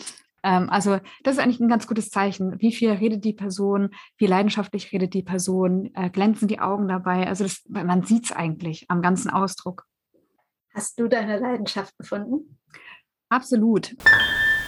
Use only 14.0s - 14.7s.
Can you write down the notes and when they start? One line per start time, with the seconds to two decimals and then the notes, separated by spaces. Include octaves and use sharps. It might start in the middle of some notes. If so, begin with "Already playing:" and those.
14.06 A6
14.13 G#6
14.20 G7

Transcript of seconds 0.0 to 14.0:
Ähm, also das ist eigentlich ein ganz gutes Zeichen. Wie viel redet die Person? Wie leidenschaftlich redet die Person? Äh, glänzen die Augen dabei? Also das, man sieht es eigentlich am ganzen Ausdruck. Hast du deine Leidenschaft gefunden? Absolut.